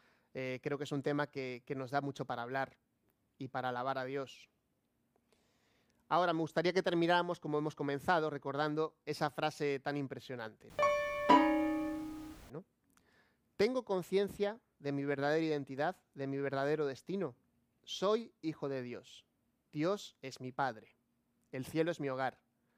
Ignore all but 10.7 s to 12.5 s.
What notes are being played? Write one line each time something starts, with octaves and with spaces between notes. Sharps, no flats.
D5 C#6
C#4 D#4 B5